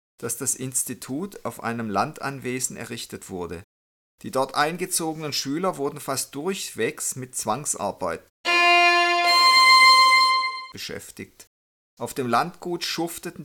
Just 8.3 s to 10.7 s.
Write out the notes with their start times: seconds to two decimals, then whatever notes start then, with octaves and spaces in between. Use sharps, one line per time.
8.46 F4
9.26 C6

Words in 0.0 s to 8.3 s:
dass das Institut auf einem Landanwesen errichtet wurde. Die dort eingezogenen Schüler wurden fast durchwegs mit Zwangsarbeit